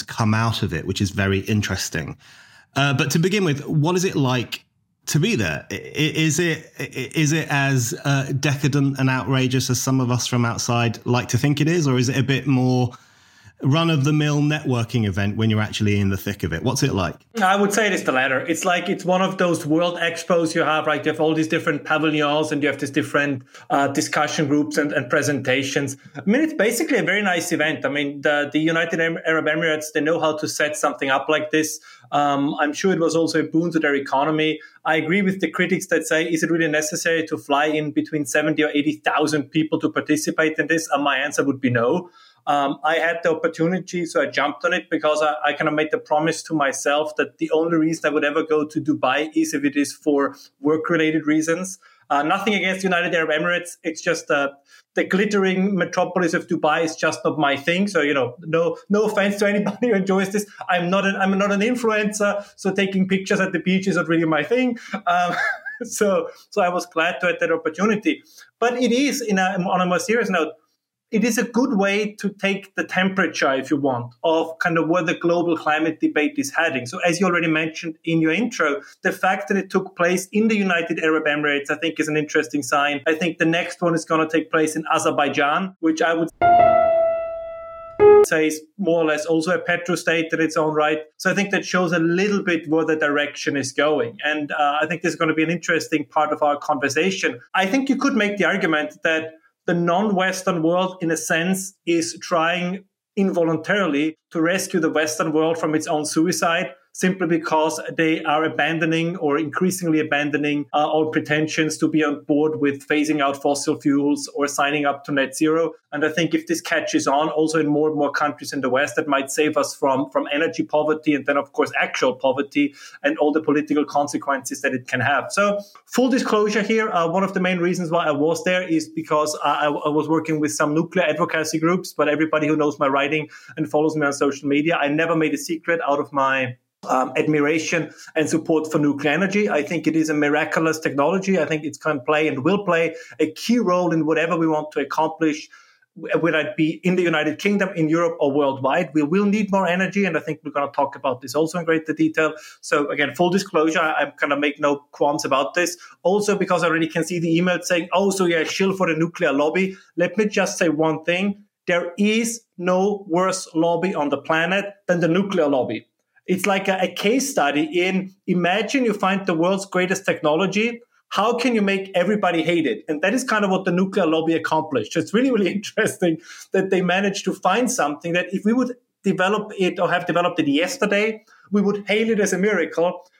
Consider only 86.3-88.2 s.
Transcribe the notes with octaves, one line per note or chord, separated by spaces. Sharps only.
F5
E5
G#4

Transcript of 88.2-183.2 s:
say is more or less also a petro state in its own right. So, I think that shows a little bit where the direction is going. And uh, I think this is going to be an interesting part of our conversation. I think you could make the argument that the non-Western world, in a sense, is trying involuntarily to rescue the Western world from its own suicide simply because they are abandoning or increasingly abandoning uh, all pretensions to be on board with phasing out fossil fuels or signing up to net zero. And I think if this catches on also in more and more countries in the West, that might save us from, from energy poverty and then, of course, actual poverty and all the political consequences that it can have. So, full disclosure here, uh, one of the main reasons why I was there is because I, I was working with some nuclear advocacy groups, but everybody who knows my writing and follows me on social media, I never made a secret out of my um, admiration and support for nuclear energy. I think it is a miraculous technology. I think it can play and will play a key role in whatever we want to accomplish, whether it be in the United Kingdom, in Europe, or worldwide. We will need more energy, and I think we're going to talk about this also in greater detail. So, again, full disclosure, I'm going to make no qualms about this. Also, because I already can see the email saying, oh, so you're shill for the nuclear lobby. Let me just say one thing. There is no worse lobby on the planet than the nuclear lobby it's like a, a case study in imagine you find the world's greatest technology. How can you make everybody hate it? And that is kind of what the nuclear lobby accomplished. It's really, really interesting that they managed to find something that if we would develop it or have developed it yesterday, we would hail it as a miracle.